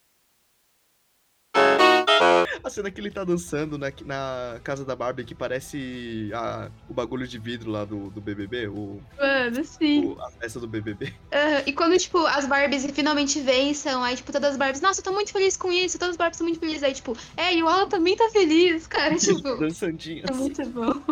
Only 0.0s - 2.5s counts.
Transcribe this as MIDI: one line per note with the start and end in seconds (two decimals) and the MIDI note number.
1.55 1.74 42
1.55 1.74 45
1.55 1.74 49
1.55 1.74 56
1.55 1.74 69
1.79 1.99 46
1.79 1.99 63
1.79 1.99 66
2.08 2.20 63
2.08 2.20 68
2.08 2.20 76
2.08 2.20 77
2.20 2.42 41